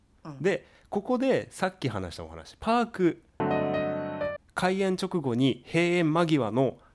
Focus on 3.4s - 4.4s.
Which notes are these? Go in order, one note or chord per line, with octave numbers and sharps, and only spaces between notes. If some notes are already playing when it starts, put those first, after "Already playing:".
Already playing: G2 D3 F#3 A3 C4
D#5
D#5
D5